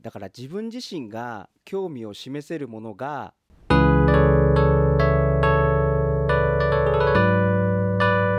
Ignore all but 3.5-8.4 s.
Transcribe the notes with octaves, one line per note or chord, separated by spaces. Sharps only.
C#2 C#3 E3 G#4 B4
D5
A4 C#5
A4 C#5
C#5 E5
A4 C#5
B4 D5
D5
A4 C#5
G#4
A4
B4
C#5
G#2 F#3 B4 D5
B4 D5